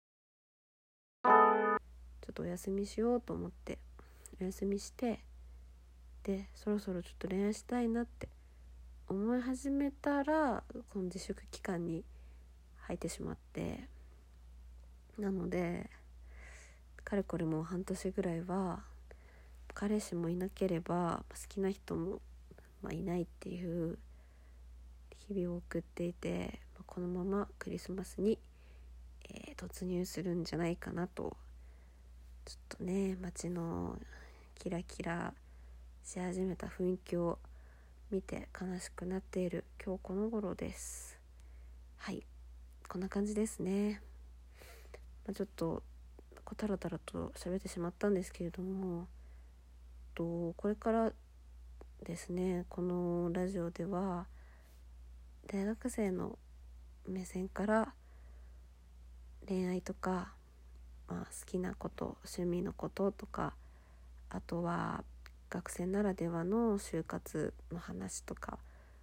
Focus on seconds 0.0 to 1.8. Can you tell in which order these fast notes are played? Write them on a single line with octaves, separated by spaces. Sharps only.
B3 G#3 A4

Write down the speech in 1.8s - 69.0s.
ちょっとお休みしようと思ってお休みしてでそろそろちょっと恋愛したいなって思い始めたらこの自粛期間に入ってしまってなのでかれこれもう半年ぐらいは彼氏もいなければ好きな人も、まあ、いないっていう日々を送っていてこのままクリスマスに、えー、突入するんじゃないかなとちょっとね街のキラキラし始めた雰囲気を見て悲しくなっている今日この頃です。はい。こんな感じですね、まあ、ちょっとこうタラタラと喋ってしまったんですけれどもとこれからですねこのラジオでは大学生の目線から恋愛とか、まあ、好きなこと趣味のこととかあとは学生ならではの就活の話とか